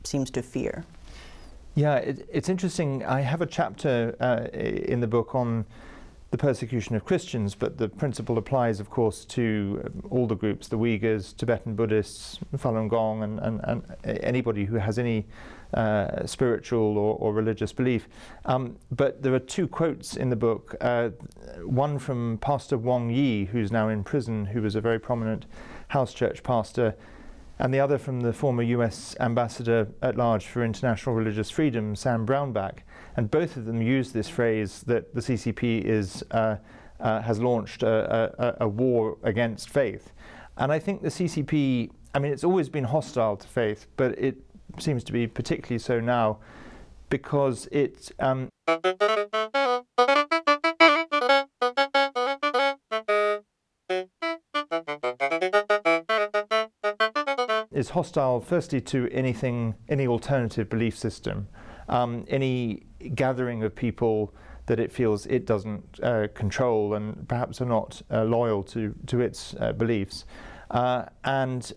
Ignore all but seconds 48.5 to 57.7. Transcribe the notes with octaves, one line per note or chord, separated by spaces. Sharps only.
E3
F#3
G#3
A3
G#3
A3
C#4
B3
B3
C#4
D4
E4
D4
E4
E4
D4
E4
D4
B3
C#4
B3
C#4
C#4
B3
C#4
D4
B3
C#4
A3
G#3
F#3
E4
D4
E3
D3
B2
C#3
E3
F#3
G#3
G#3
E3
A3
G#3
G#3
A3
G#3
A3
D4
C#4
B3
A3